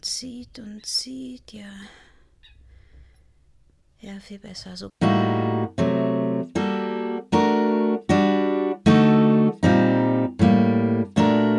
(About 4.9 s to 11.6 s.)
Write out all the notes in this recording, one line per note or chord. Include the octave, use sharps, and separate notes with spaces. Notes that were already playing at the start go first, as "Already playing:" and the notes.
A2 G3 A#3 D#4 F#4
C3 F#3 A3
G3 A#3 F#4 A4
A3 D4 F#4 A#4
G3 D4 F#4
D3 A3 D#4 F#4 A4
A#2 G3 C4 D#4
A2 G3 A#3
A#2 A3 D4 F#4 A#4